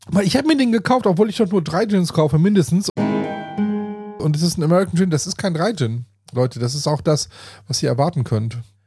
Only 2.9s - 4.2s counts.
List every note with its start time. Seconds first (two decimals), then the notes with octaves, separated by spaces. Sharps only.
2.97 D#3 G#3 C4 C#4 D#4 E4
3.24 G5
3.58 G#3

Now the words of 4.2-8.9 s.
Und es ist ein American Gin. Das ist kein drei Gin. Leute, das ist auch das, was ihr erwarten könnt.